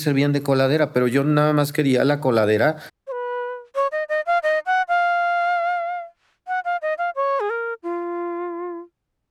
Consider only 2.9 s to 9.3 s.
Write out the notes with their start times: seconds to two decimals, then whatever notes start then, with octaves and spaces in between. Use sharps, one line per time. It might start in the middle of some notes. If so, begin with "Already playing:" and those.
3.07 C#5
3.12 B4
3.75 C#5
3.92 D#5
4.09 D#5
4.27 F5
4.43 D#5
4.66 F#5
4.88 F5
6.48 F#5
6.65 F5
6.82 D#5
6.98 F5
7.16 C#5
7.40 G#4
7.50 A#4
7.83 F4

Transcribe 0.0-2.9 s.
servían de coladera, pero yo nada más quería la coladera